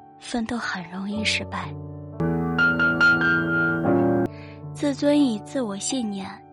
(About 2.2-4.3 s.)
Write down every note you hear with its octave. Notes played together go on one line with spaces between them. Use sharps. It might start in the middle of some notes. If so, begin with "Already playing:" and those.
Already playing: E2 E3 A3
F6
F6
F6
G6
A#2 G3 C#4